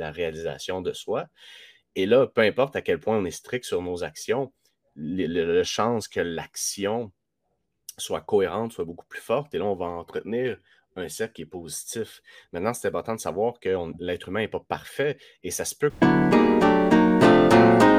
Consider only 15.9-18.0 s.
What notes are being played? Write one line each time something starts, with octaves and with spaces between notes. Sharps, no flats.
D3 F#3 B3 E4
B2 G3 A#3 D#4 G#4
F#3 A3 D4 G4
F#3 A#3 D#4
C3 F3 A3 D4 F4
A#2 F#3 A3 C4 F4
G#3 C4 D#4